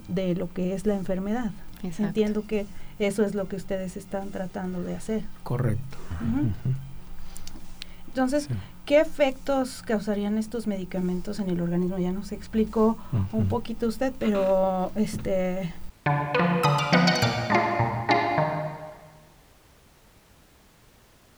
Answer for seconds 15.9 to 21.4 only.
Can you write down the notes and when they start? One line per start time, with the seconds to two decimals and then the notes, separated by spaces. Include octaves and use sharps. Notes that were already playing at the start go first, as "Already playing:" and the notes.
16.06 D3
16.35 F3 B3
16.63 D3 B5 D#6
16.78 D6 F6
16.92 F3 B3 D#5 F#5
17.07 D#5 F#5
17.15 F#6
17.22 A#2 D6 F6
17.50 G#3 D4 F4
17.79 A#2
18.09 G#3 D4 F4
18.38 D#3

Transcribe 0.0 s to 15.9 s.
de lo que es la enfermedad. Entiendo que eso es lo que ustedes están tratando de hacer. Correcto. Entonces, ¿qué efectos causarían estos medicamentos en el organismo? Ya nos explicó un poquito usted, pero este